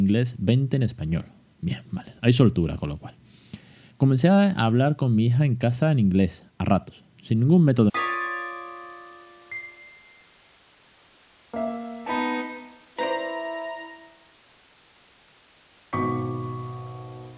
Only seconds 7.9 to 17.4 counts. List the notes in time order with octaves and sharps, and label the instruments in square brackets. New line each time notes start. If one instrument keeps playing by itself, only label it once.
[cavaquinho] F4 C#5 D5 [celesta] D#6 B6 D#7
[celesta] C7
[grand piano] A#3 E5
[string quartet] B3 D#4 [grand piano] A5 B5
[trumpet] E4 [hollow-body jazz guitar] B4 C5 D5 [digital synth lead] A#5
[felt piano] G#1 B2 C#6 D6 B6